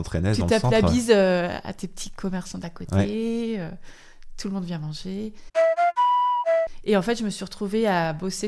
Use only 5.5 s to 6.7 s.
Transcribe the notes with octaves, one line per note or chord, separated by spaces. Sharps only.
E5
F5
B5
E5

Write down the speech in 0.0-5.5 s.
traînaient tu dans le tapes centre. la bise euh, à tes petits commerçants d'à côté, euh, tout le monde vient manger.